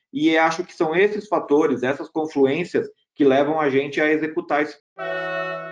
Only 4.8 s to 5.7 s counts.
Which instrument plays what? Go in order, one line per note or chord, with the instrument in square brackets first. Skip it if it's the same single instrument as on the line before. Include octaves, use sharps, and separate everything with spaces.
[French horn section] E3 C#5 [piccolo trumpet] F#4 [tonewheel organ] E5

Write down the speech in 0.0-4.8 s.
E acho que são esses fatores, essas confluências, que levam a gente a executar esse